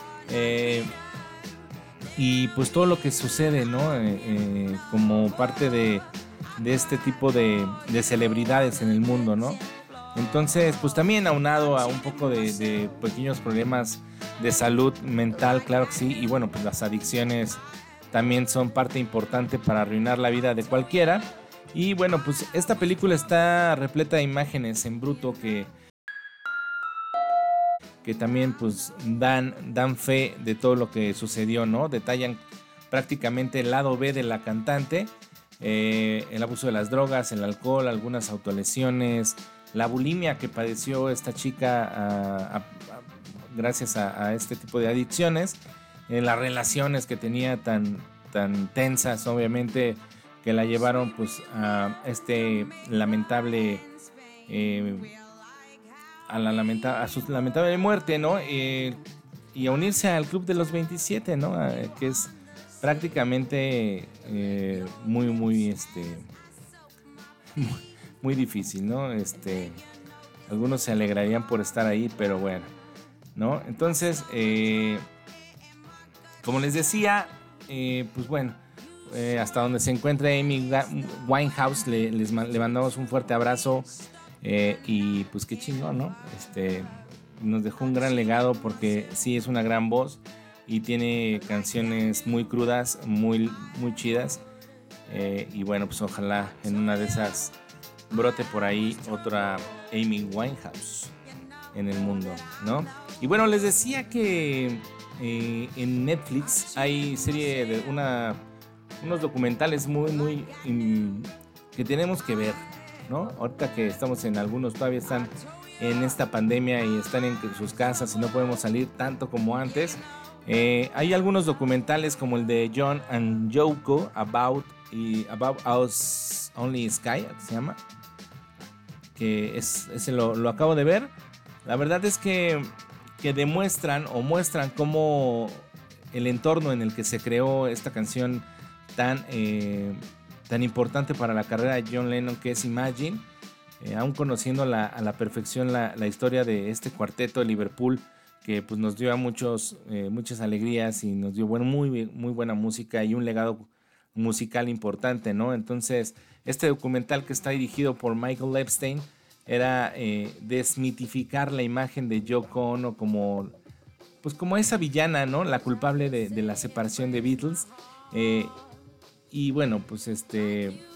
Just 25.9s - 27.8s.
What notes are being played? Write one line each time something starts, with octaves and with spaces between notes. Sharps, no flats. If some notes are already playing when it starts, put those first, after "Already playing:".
G#6
F6
E6
F5
F5